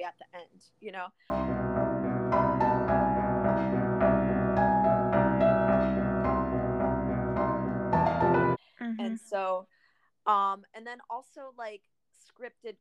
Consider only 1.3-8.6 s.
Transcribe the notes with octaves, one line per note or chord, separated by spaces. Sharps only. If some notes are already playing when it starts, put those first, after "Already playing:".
Already playing: C2 C6
B2
C2
B2
C2 B5
B2 A5
C2 G#5
B2
C2
B2
C2
B2
C2 G#5
B2 E5
C2 D5
B2 E5
C2
B2
C2 C6
B2
C2
B2
C2 C6
B2
E2 A5
F5
C3 F3 A5
B4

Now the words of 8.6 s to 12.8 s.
Mhm. And so, um, and then also like scripted